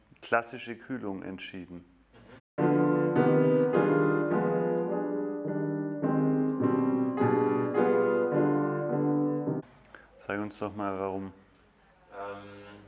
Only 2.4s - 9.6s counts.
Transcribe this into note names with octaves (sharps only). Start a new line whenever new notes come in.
D3 F3 B3 F4
C3 D#3 B3
D#3 G3 D4 F4 G#4
F3 G#3 B3
G3 D4 G#4
D#3 G3 D4
D#3 G#3 C4 G4
B2 G3 C4
B2 G3 D4 G#4
G3 B3 F4 G#4
D3 G3 D4 F4
D3 G3 B3
C3 D#3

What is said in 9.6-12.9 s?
Sag uns doch mal, warum.